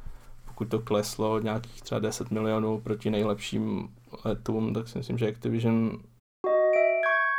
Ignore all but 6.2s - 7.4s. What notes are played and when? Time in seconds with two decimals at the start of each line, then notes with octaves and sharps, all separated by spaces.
6.44 F#4 D#5
6.73 E5 D7
7.03 C#6 G6 G#6